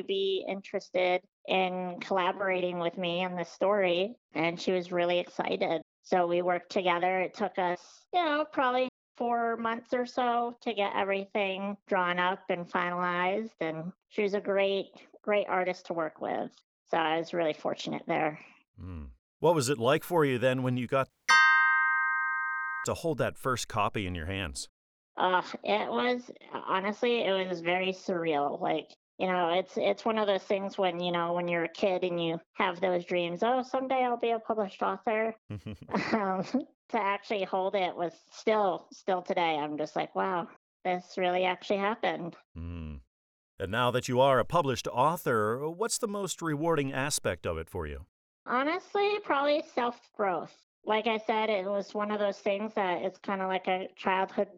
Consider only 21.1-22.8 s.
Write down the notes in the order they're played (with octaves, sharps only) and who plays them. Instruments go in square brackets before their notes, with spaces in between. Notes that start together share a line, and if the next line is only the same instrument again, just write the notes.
[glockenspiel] A#5 C6 D#6 G6 A#6 C7